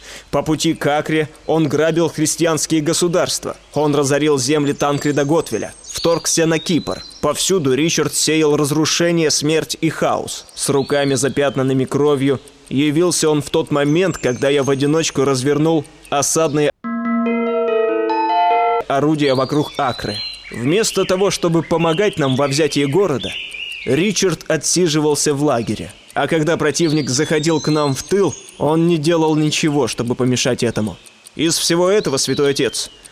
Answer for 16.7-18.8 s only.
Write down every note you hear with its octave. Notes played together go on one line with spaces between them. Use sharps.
A#3
A#3
A#4
E5
A4
E4
A5
F5
A#4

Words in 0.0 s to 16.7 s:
По пути к Акре он грабил христианские государства. Он разорил земли Танкрида Готвеля. Вторгся на Кипр. Повсюду Ричард сеял разрушение, смерть и хаос. С руками запятнанными кровью явился он в тот момент, когда я в одиночку развернул осадные